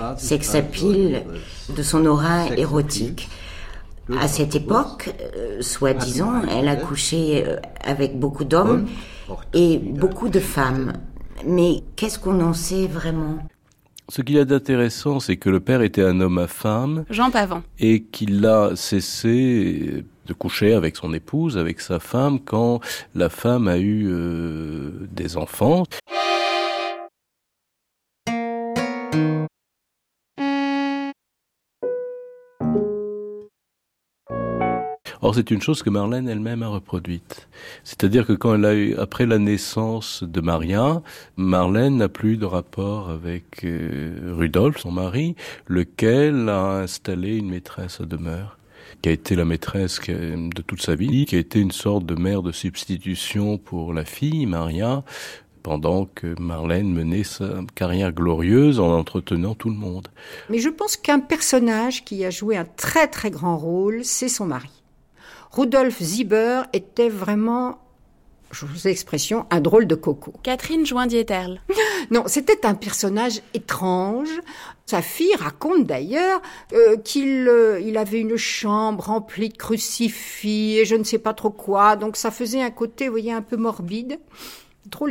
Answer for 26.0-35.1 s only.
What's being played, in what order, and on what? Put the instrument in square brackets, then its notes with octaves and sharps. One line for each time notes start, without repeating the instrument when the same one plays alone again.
[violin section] F4 G4 D5 D#5
[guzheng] A#3
B3 A#4 C#5
D#3
[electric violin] C#4
[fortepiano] B4
D#2
G#3
[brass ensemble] A#1 [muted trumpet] C#5
[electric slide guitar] A4 F#5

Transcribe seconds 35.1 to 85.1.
Or, c'est une chose que Marlène elle-même a reproduite. C'est-à-dire que quand elle a eu, après la naissance de Maria, Marlène n'a plus de rapport avec euh, Rudolf, son mari, lequel a installé une maîtresse à demeure qui a été la maîtresse que- de toute sa vie, qui a été une sorte de mère de substitution pour la fille, Maria, pendant que Marlène menait sa carrière glorieuse en entretenant tout le monde. Mais je pense qu'un personnage qui a joué un très très grand rôle, c'est son mari. Rudolf Sieber était vraiment, je vous ai l'expression, un drôle de coco. Catherine Joindieterle. Non, c'était un personnage étrange. Sa fille raconte d'ailleurs euh, qu'il euh, il avait une chambre remplie de crucifix et je ne sais pas trop quoi, donc ça faisait un côté, vous voyez, un peu morbide.